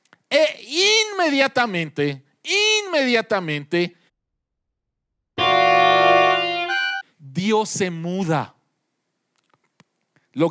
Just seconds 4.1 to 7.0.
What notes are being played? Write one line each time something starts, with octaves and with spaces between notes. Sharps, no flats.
A#2 E3 F4 F#4 D6
G5 F#6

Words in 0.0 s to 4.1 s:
e inmediatamente, inmediatamente